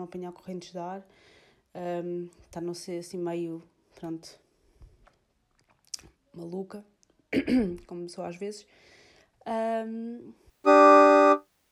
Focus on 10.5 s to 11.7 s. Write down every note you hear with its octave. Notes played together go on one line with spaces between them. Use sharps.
D4 G4 D#6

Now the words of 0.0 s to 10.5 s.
apanhar correntes de ar, um, está a não ser assim meio, pronto, maluca, como sou às vezes. Um,